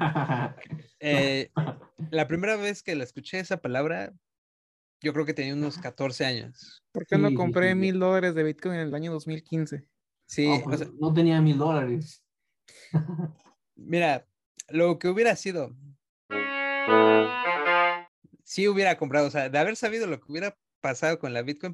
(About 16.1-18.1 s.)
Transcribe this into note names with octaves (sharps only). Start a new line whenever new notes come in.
G#2 C#4
A2 B3
F3
D3
F3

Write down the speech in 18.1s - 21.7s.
si hubiera comprado, o sea, de haber sabido lo que hubiera pasado con la Bitcoin,